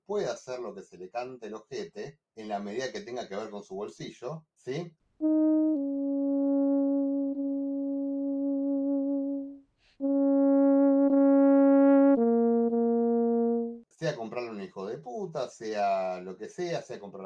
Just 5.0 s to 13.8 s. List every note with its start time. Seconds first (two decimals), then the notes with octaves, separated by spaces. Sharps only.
5.22 D#4
5.76 C#4
7.35 C#4
10.02 C#4
11.10 C#4
12.17 A#3
12.70 A#3